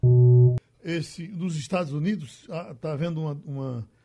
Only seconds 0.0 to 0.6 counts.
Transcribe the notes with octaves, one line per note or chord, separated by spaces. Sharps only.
B2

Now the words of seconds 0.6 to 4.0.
esse, nos Estados Unidos está ah, havendo uma, uma